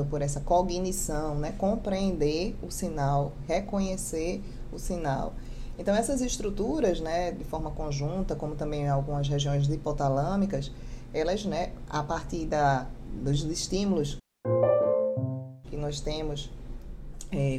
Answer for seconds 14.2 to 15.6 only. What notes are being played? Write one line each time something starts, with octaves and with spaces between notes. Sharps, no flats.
A#2 C5
D5
A3 C5
C3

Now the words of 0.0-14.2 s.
por essa cognição, né? compreender o sinal, reconhecer o sinal. Então, essas estruturas, né, de forma conjunta, como também algumas regiões hipotalâmicas, elas, né, a partir da, dos estímulos